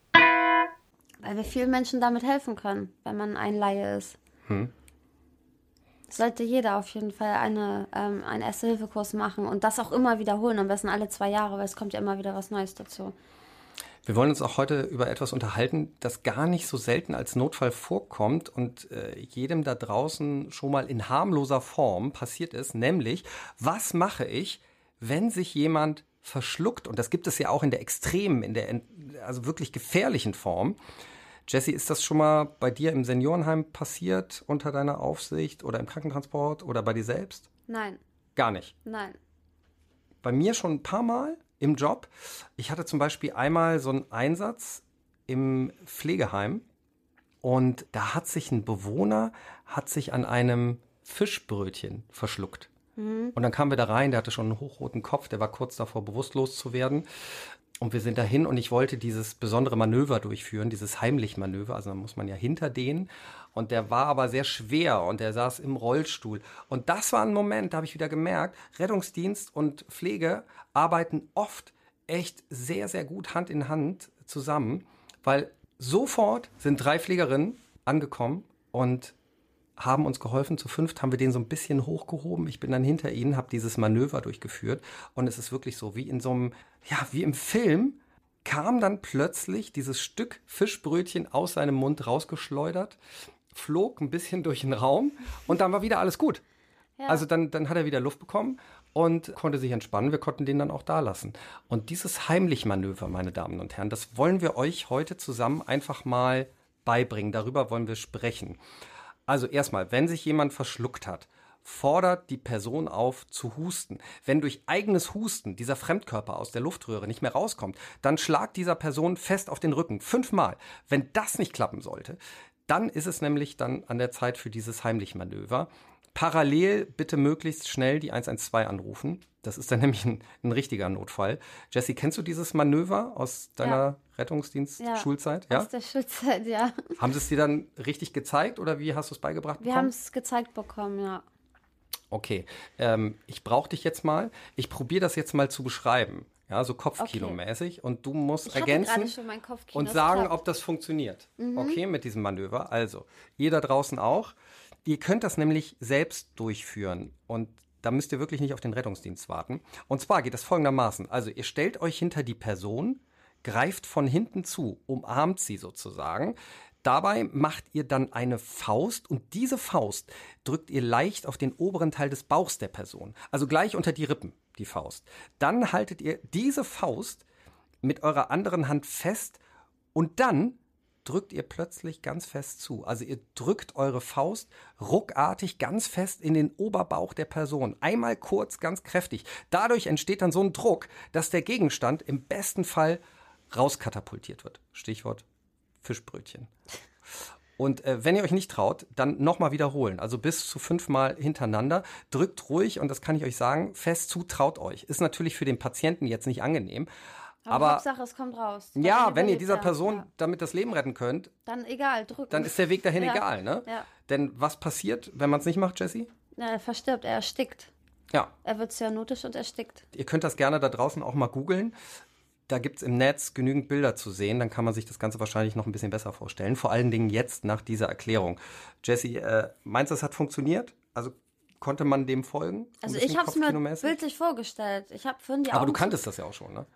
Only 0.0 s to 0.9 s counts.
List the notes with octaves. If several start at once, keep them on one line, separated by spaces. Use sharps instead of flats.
E4 F4 B4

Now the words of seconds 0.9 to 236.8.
Weil wir vielen Menschen damit helfen können, wenn man ein Laie ist. Hm sollte jeder auf jeden Fall eine, ähm, einen Erste-Hilfe-Kurs machen und das auch immer wiederholen, am besten alle zwei Jahre, weil es kommt ja immer wieder was Neues dazu. Wir wollen uns auch heute über etwas unterhalten, das gar nicht so selten als Notfall vorkommt und äh, jedem da draußen schon mal in harmloser Form passiert ist, nämlich, was mache ich, wenn sich jemand verschluckt? Und das gibt es ja auch in der extremen, in der also wirklich gefährlichen Form. Jesse, ist das schon mal bei dir im Seniorenheim passiert unter deiner Aufsicht oder im Krankentransport oder bei dir selbst? Nein. Gar nicht? Nein. Bei mir schon ein paar Mal im Job. Ich hatte zum Beispiel einmal so einen Einsatz im Pflegeheim und da hat sich ein Bewohner, hat sich an einem Fischbrötchen verschluckt. Mhm. Und dann kamen wir da rein, der hatte schon einen hochroten Kopf, der war kurz davor bewusstlos zu werden. Und wir sind dahin und ich wollte dieses besondere Manöver durchführen, dieses Heimlich-Manöver. Also da muss man ja hinter denen. Und der war aber sehr schwer und der saß im Rollstuhl. Und das war ein Moment, da habe ich wieder gemerkt, Rettungsdienst und Pflege arbeiten oft echt sehr, sehr gut Hand in Hand zusammen, weil sofort sind drei Pflegerinnen angekommen und haben uns geholfen. Zu fünft haben wir den so ein bisschen hochgehoben. Ich bin dann hinter ihnen, habe dieses Manöver durchgeführt und es ist wirklich so wie in so einem, ja, wie im Film kam dann plötzlich dieses Stück Fischbrötchen aus seinem Mund rausgeschleudert, flog ein bisschen durch den Raum und dann war wieder alles gut. Ja. Also dann, dann hat er wieder Luft bekommen und konnte sich entspannen. Wir konnten den dann auch da lassen. Und dieses Heimlich-Manöver, meine Damen und Herren, das wollen wir euch heute zusammen einfach mal beibringen. Darüber wollen wir sprechen. Also erstmal, wenn sich jemand verschluckt hat, fordert die Person auf zu husten. Wenn durch eigenes Husten dieser Fremdkörper aus der Luftröhre nicht mehr rauskommt, dann schlagt dieser Person fest auf den Rücken. Fünfmal. Wenn das nicht klappen sollte, dann ist es nämlich dann an der Zeit für dieses Heimlich-Manöver. Parallel bitte möglichst schnell die 112 anrufen. Das ist dann nämlich ein, ein richtiger Notfall. Jesse, kennst du dieses Manöver aus deiner ja. Rettungsdienst-Schulzeit? Ja, aus der Schulzeit, ja. Haben sie es dir dann richtig gezeigt oder wie hast du es beigebracht? Wir haben es gezeigt bekommen, ja. Okay, ähm, ich brauche dich jetzt mal. Ich probiere das jetzt mal zu beschreiben. Ja, so Kopfkino-mäßig. Okay. Und du musst ich ergänzen und sagen, ob das funktioniert. Mhm. Okay, mit diesem Manöver. Also, ihr da draußen auch. Ihr könnt das nämlich selbst durchführen und da müsst ihr wirklich nicht auf den Rettungsdienst warten. Und zwar geht das folgendermaßen. Also ihr stellt euch hinter die Person, greift von hinten zu, umarmt sie sozusagen. Dabei macht ihr dann eine Faust und diese Faust drückt ihr leicht auf den oberen Teil des Bauchs der Person, also gleich unter die Rippen, die Faust. Dann haltet ihr diese Faust mit eurer anderen Hand fest und dann drückt ihr plötzlich ganz fest zu. Also ihr drückt eure Faust ruckartig ganz fest in den Oberbauch der Person. Einmal kurz, ganz kräftig. Dadurch entsteht dann so ein Druck, dass der Gegenstand im besten Fall rauskatapultiert wird. Stichwort Fischbrötchen. Und äh, wenn ihr euch nicht traut, dann nochmal wiederholen. Also bis zu fünfmal hintereinander. Drückt ruhig, und das kann ich euch sagen, fest zu, traut euch. Ist natürlich für den Patienten jetzt nicht angenehm. Aber, Aber Hauptsache, es kommt raus. Ja, wenn ihr dieser ja, Person ja. damit das Leben retten könnt, Dann egal, drücken. dann ist der Weg dahin Ja. egal, ne? Ja. Denn was passiert, wenn man es nicht macht, Jesse? Ja, er verstirbt, er erstickt. Ja, Er wird cyanotisch und erstickt. ihr könnt das gerne da draußen auch mal googeln. Da gibt's im Netz genügend Bilder zu sehen, dann kann man sich das Ganze wahrscheinlich noch ein bisschen besser vorstellen. Vor allen Dingen jetzt nach dieser Erklärung. Jesse, äh, meinst du, es hat funktioniert? Also konnte man dem folgen? Also ich habe es mir bildlich vorgestellt. Ich habe vorhin die Aber Augen du zu- kanntest das ja auch schon, ne?